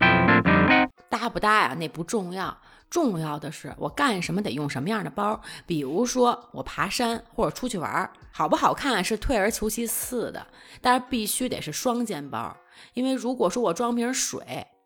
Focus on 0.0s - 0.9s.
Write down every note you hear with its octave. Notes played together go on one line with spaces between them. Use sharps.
B1 F2 F3 E4 G5
A2 F3 A#3 C4 D4
F2 D3 G3 D#4
C4 D#4 D#5 F#5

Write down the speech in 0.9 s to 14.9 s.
搭不搭呀，那不重要，重要的是我干什么得用什么样的包。比如说我爬山或者出去玩，好不好看是退而求其次的，但是必须得是双肩包，因为如果说我装瓶水。